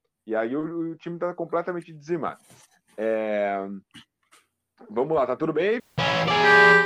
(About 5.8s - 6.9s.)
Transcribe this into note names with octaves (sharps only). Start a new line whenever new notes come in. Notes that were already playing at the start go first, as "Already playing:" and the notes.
E3 C#4
G#4 D5
G4